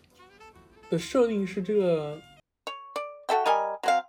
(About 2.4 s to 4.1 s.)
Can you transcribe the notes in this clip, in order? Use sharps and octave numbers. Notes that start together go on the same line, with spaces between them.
C#5
D5
F#4 A4 E5 G5
G3 A#4 D#5 G#5
F#3 C4 F5